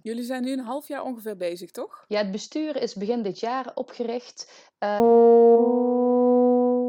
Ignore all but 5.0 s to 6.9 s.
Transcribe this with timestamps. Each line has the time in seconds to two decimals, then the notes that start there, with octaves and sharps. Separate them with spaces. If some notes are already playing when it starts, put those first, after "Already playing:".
Already playing: A#3
5.58 B3